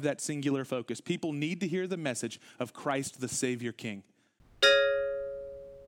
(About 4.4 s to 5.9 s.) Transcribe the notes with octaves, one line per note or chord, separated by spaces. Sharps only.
G#4 C#5 F6 G#6 A#6 D#7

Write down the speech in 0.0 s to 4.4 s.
that singular focus. People need to hear the message of Christ the Savior King